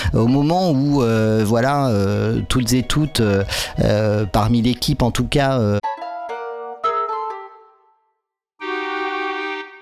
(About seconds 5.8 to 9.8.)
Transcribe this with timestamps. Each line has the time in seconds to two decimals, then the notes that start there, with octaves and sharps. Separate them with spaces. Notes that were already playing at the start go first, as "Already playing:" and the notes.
5.83 C#5 A5 B5
5.97 E4 F5
6.29 A#3 D5 F#5
6.84 G#4 A#4 E5 E6
7.09 A4 C6
7.30 G4
8.61 D#4 F#4 G4 G5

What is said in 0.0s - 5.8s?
au moment où, voilà, toutes et toutes, parmi l'équipe en tout cas,